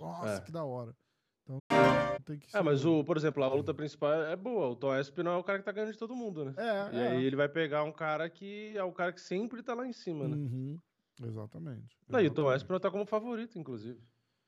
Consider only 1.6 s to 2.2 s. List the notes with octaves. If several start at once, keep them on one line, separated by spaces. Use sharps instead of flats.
C3 D#3 A#3 D4 F5
C5
D5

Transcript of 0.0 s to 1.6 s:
nossa, É. que da hora. Então